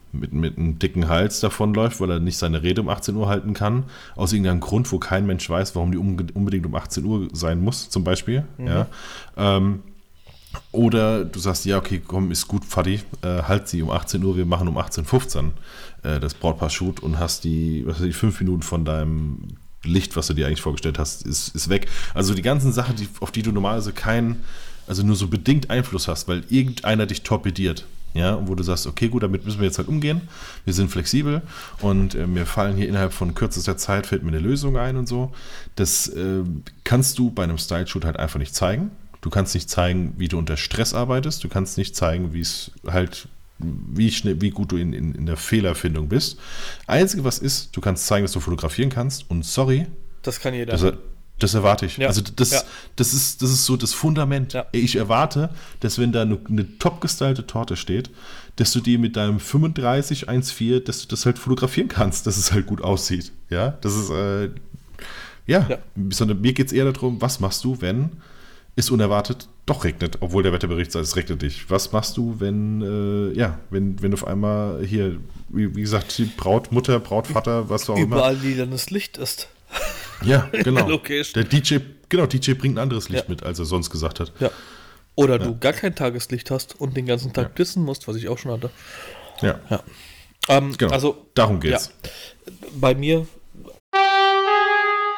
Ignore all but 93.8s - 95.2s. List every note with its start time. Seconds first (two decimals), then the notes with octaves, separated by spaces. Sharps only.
93.94 G4
94.47 G#4